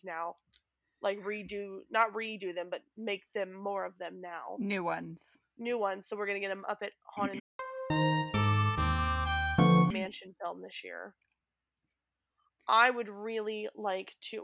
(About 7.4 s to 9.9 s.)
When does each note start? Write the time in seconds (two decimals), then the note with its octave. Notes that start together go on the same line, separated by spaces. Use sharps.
7.59 C5
7.90 D#3 A#5
8.34 G#2 A4 D6
8.78 D#2 C4
9.26 G5
9.58 D3 F3 A3 B3 C#6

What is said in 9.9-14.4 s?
Mansion film this year. I would really like to